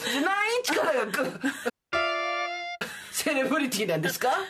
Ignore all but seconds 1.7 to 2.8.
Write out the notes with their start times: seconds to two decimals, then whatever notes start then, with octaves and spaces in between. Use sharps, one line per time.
1.93 F4 D5 E5 F5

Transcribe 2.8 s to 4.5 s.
セレブリティなんですか？